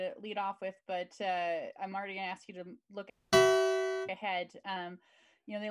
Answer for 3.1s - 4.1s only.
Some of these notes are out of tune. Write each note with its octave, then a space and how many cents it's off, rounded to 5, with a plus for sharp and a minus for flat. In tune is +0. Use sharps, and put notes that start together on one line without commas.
F#4 +45 E5 +0 B5 +0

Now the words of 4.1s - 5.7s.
ahead. Um, you know, the